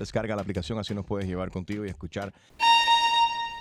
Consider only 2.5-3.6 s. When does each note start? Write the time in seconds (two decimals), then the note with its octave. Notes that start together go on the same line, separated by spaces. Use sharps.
2.61 A#5
2.90 A#5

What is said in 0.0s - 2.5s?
Descarga la aplicación, así nos puedes llevar contigo y escuchar